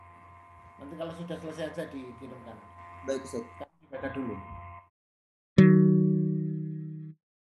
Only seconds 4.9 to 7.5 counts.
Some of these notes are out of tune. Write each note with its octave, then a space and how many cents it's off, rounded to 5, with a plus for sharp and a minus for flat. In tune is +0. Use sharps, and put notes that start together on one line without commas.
D#3 +0 F#3 +25